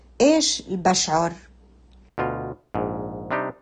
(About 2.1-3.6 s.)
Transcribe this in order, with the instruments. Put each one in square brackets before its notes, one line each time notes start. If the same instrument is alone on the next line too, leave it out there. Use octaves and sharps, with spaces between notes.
[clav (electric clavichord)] D2 B2 F4
A#1 G#2
C3 G3 D4 D#4 G4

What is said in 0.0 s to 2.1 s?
إيش بشعر؟